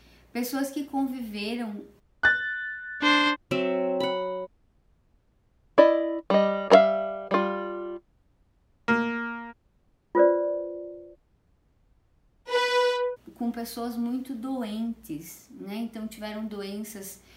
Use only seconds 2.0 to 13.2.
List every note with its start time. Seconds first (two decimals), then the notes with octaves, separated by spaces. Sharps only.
2.23 F#6 A6
3.02 D4 C5
3.51 F#3 C4 E5
4.00 F#5 B5
5.78 E4 D5 D#5
6.30 G3 D#5
6.70 G3 A#4 C5 E5 F5
7.31 G3 F4
8.88 A#3
10.15 F4 B4 C5 D5
12.48 B4